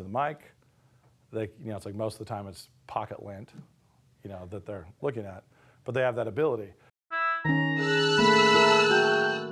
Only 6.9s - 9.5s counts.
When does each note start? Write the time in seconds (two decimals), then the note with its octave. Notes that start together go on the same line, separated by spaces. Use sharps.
7.12 E4
7.45 D#3 C#4 A#5
7.80 G#4 A5 E6 F#6
8.19 A3 A#3 B5
8.54 E4 A#4
8.90 F#4 G5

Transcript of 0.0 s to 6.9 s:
the mic. They, you know, it's like most of the time it's pocket lint, you know, that they're looking at, but they have that ability.